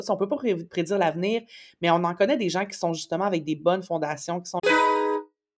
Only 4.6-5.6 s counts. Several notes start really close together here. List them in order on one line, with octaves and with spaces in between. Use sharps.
G#4 B4 D#4